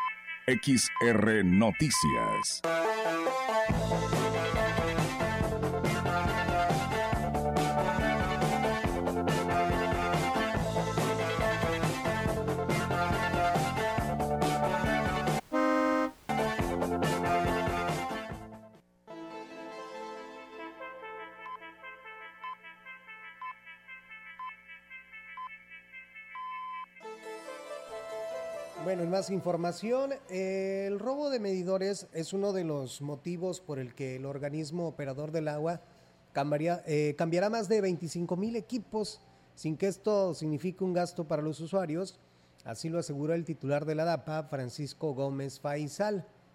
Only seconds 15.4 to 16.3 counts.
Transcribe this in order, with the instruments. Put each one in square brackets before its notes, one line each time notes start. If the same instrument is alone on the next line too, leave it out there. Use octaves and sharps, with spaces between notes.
[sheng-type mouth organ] C4 D#4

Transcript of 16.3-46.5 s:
Más información, el robo de medidores es uno de los motivos por el que el organismo operador del agua cambiará, eh, cambiará más de 25 mil equipos sin que esto signifique un gasto para los usuarios. Así lo aseguró el titular de la DAPA, Francisco Gómez Faisal.